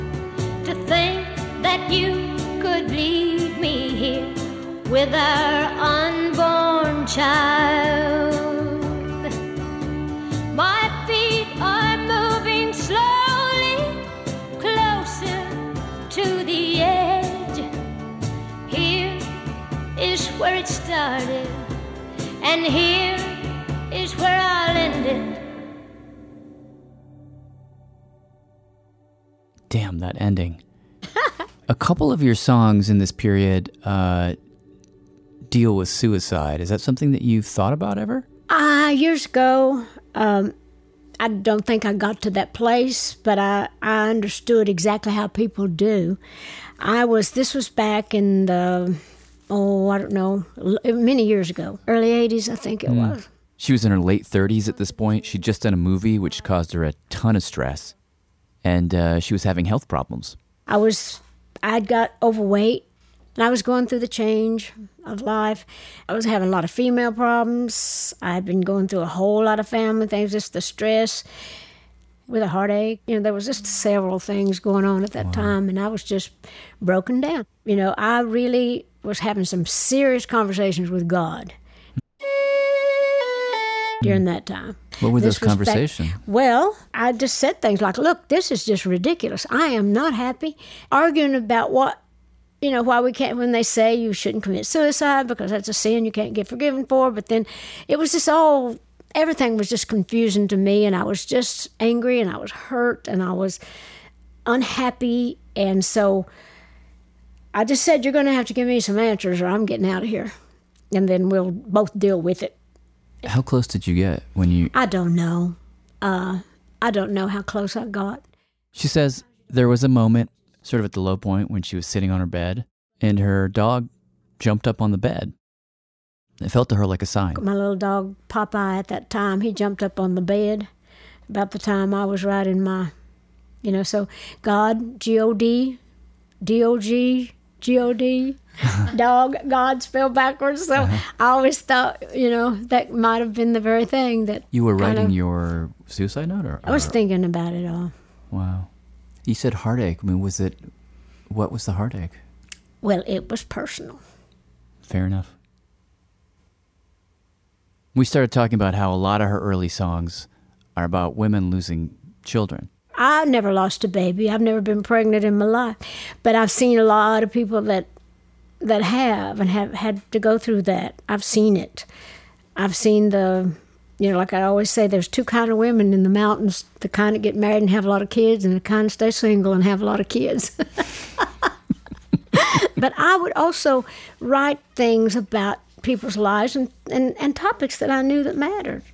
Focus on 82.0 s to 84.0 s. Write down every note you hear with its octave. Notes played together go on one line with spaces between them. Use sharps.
C#5
B4
A4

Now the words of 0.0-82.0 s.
To think that you could leave me here with our unborn child. My feet are moving slowly closer to the edge. Here is where it started, and here is where I'll end it. Damn, that ending. a couple of your songs in this period uh, deal with suicide. Is that something that you've thought about ever? Ah, years ago, um, I don't think I got to that place, but I, I understood exactly how people do. I was, this was back in the, oh, I don't know, many years ago, early 80s, I think it Mm. was. She was in her late 30s at this point. She'd just done a movie which caused her a ton of stress. and uh, she was having health problems. I was, I'd got overweight and I was going through the change of life. I was having a lot of female problems. I'd been going through a whole lot of family things, just the stress with a heartache. You know, there was just several things going on at that time, and I was just broken down. You know, I really was having some serious conversations with God hmm.